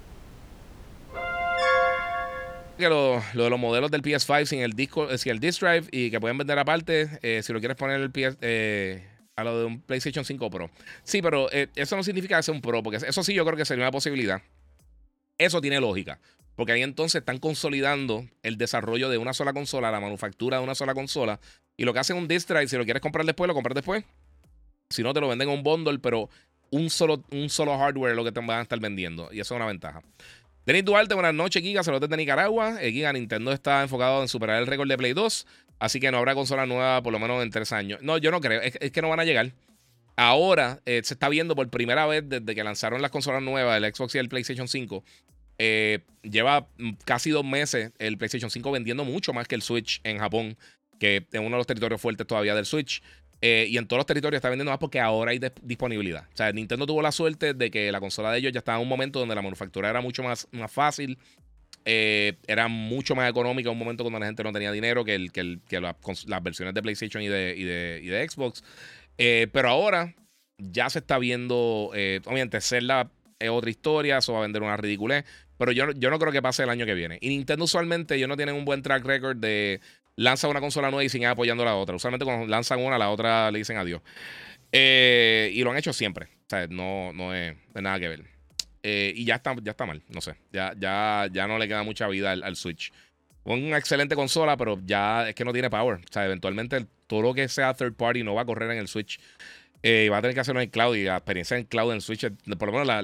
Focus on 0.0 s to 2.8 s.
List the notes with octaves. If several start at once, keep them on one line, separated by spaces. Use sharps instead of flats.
C5 F5
C#6 G#6 A6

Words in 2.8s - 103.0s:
que lo, de los modelos del PS5 sin el disco, sin el disc drive y que pueden vender aparte, si lo quieres poner el PS, a lo de un PlayStation 5 Pro. Sí, pero eso no significa sea un Pro, porque eso sí yo creo que sería una posibilidad. Eso tiene lógica. Porque ahí entonces están consolidando el desarrollo de una sola consola, la manufactura de una sola consola. Y lo que hacen un drive, si lo quieres comprar después, lo compras después. Si no, te lo venden en un bundle, pero un solo, un solo hardware es lo que te van a estar vendiendo. Y eso es una ventaja. Denis Duarte, buenas noches, Giga. Saludos desde Nicaragua. Eh, Giga, Nintendo está enfocado en superar el récord de Play 2. Así que no habrá consola nueva por lo menos en tres años. No, yo no creo. Es, que no van a llegar. Ahora eh, se está viendo por primera vez desde que lanzaron las consolas nuevas, el Xbox y el PlayStation 5. Eh, lleva casi dos meses el PlayStation 5 vendiendo mucho más que el Switch en Japón, que es uno de los territorios fuertes todavía del Switch. Eh, y en todos los territorios está vendiendo más porque ahora hay disponibilidad. O sea, Nintendo tuvo la suerte de que la consola de ellos ya estaba en un momento donde la manufactura era mucho más, más fácil. era mucho más económica en un momento cuando la gente no tenía dinero que, el, que, las versiones de PlayStation y de, y de Xbox. Eh, pero ahora ya se está viendo, eh, obviamente, Zelda es otra historia, eso va a vender una ridiculez, pero yo, yo no creo que pase el año que viene. Y Nintendo usualmente ellos no tienen un buen track record de lanza una consola nueva y siguen apoyando a la otra. Usualmente cuando lanzan una, la otra le dicen adiós. Eh, y lo han hecho siempre. O sea, no, no es nada que ver. y ya está, ya está mal, no sé. Ya, ya, ya no le queda mucha vida al, Switch. una excelente consola, pero ya es que no tiene power. O sea, eventualmente todo lo que sea third party no va a correr en el Switch. Eh, va a tener que hacerlo en el cloud y la experiencia en cloud en Switch, por lo menos las